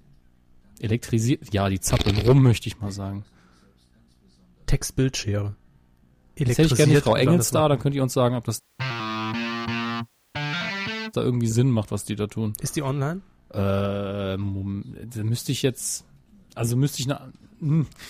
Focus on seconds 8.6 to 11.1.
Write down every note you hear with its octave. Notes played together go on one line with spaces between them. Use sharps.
C3
A#2
A2
A#2
A#2
D3
F3
A3
G3
A3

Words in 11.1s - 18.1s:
da irgendwie Sinn macht, was die da tun. Ist die online? Äh, Moment, da müsste ich jetzt, also müsste ich na, hm,